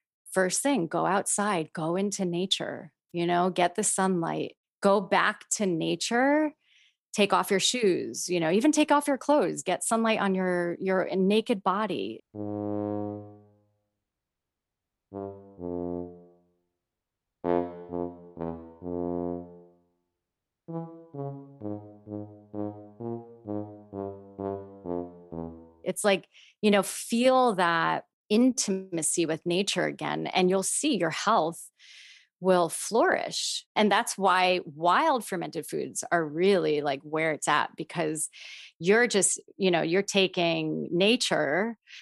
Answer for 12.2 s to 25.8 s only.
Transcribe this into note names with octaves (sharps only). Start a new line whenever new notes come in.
G#2
G2
F2
F2
F2
E2
F2
E3
C#3
G#2
G#2
G#2
A#2
G#2
G2
G2
F2
E2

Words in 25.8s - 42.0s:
It's like you know feel that intimacy with nature again and you'll see your health will flourish. And that's why wild fermented foods are really like where it's at because you're just you know you're taking nature